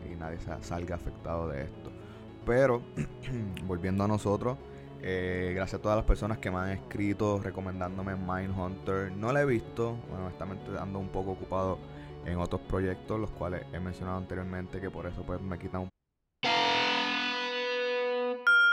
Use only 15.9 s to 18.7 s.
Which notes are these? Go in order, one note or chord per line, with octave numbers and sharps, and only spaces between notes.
B3 F5
F6